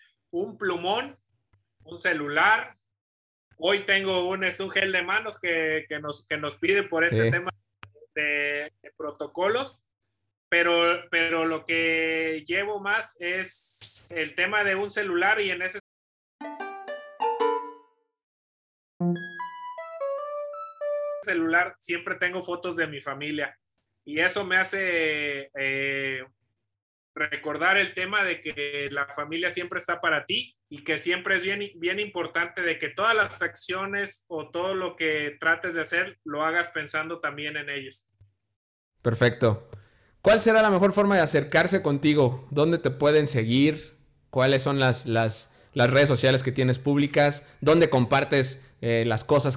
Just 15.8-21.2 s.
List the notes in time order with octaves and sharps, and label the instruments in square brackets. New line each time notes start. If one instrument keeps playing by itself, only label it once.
[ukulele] D4 E5
G4 G5
D5
A#4 A5 A#5
D4 A4 A#4 B5
[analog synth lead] F3
G#6
B5
E5
C#5
D5
E6
D5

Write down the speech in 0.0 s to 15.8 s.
un plumón, un celular. Hoy tengo un, es un gel de manos que, nos, que nos pide por este tema de protocolos pero, pero lo que llevo más es el tema de un celular y en ese